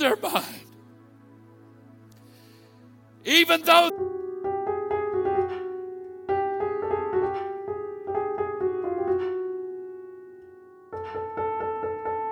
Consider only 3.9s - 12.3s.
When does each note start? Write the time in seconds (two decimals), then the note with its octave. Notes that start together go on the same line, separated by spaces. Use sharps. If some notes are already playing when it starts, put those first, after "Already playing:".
Already playing: G4 G#4
3.98 F#4
4.44 G4
4.67 G#4
4.91 G#4
5.14 F#4
5.25 G4
5.35 F#4
6.29 G4
6.60 G#4
6.82 A4
6.91 G#4
7.13 F#4
7.22 G4
7.68 G#4
8.07 G4
8.15 G#4
8.38 G#4
8.60 F#4
8.84 F4
8.98 G4
9.07 F#4
10.93 A4
11.15 A4
11.37 A4
11.60 A4
11.83 A4
12.05 A4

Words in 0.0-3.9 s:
their mind. Even though